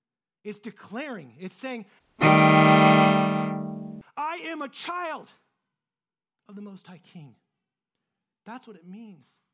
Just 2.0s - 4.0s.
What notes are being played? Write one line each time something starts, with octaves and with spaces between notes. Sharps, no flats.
D#3 G3 A3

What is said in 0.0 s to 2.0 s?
it's declaring, it's saying,